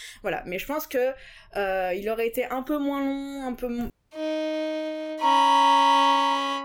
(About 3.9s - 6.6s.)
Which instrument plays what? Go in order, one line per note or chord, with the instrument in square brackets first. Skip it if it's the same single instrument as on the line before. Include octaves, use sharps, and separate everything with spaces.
[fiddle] D#4
[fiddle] C#4 B5 [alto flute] A#5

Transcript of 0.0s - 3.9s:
Voilà. Mais je pense que euh, il aurait été un peu moins long un peu